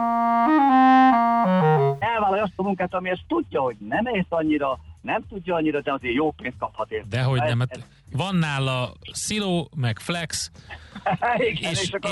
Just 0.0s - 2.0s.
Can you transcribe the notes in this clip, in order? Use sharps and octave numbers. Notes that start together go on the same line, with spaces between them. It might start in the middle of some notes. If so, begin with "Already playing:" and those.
Already playing: A#3
D#4
C#4
C4
A#3
F#3
D#3
C#3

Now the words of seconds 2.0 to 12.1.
elvállalja azt a munkát, ami ezt tudja, hogy nem ért annyira, nem tudja annyira, de azért jó pénzt kaphat érte. De hogy nem, hát van nála Silo, meg Flex, Igen, és, és, akkor...